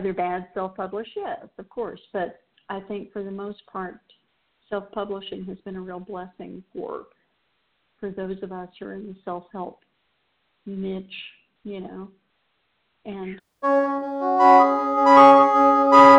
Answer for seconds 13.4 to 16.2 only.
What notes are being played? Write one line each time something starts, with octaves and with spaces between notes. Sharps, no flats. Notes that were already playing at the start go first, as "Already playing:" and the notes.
C#4 C#5
C#4
C#4
F#4
C#4 B5
G#4
C#4
C#4
B5
G#4 C#6
G#4
C#4
C#4
G#4 B5